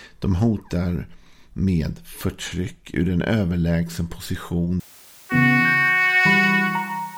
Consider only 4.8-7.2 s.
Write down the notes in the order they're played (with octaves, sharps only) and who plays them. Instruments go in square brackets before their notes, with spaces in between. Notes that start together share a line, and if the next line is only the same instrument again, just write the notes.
[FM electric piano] C#3 E3 B3 [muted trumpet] F#4
[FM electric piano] G6
E3 G3 B5
A#5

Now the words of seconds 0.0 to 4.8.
de hotar med förtryck ur en överlägsen position.